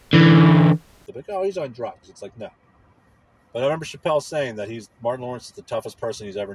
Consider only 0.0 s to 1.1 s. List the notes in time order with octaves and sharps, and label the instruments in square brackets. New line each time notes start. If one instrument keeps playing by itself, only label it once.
[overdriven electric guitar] D3 E3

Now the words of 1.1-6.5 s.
They're like, oh, he's on drugs. It's like, no. But I remember Chappelle saying that he's Martin Lawrence is the toughest person he's ever